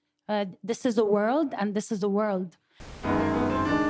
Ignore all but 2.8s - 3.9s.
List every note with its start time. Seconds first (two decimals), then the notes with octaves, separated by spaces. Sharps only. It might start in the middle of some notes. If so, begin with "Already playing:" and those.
3.03 G1 F#2 D#3 G#3 B3
3.19 A#3
3.34 B3
3.50 C4
3.65 D#3 G#3 D4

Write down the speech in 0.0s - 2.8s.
uh, this is a world and this is a world.